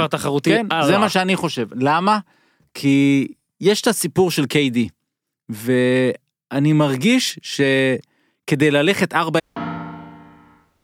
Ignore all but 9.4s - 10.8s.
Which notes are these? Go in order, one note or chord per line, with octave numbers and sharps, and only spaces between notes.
E2 G2 A#2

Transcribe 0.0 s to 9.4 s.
כבר תחרותי. כן, אה, זה לא. מה שאני חושב. למה? כי יש את הסיפור של KD, ואני מרגיש שכדי ללכת 4-0